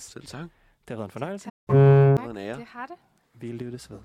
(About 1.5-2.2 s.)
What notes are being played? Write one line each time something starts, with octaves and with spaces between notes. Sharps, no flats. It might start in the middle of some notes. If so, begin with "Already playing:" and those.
C#3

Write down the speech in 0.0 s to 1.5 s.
Selv tak. Det har været en fornøjelse.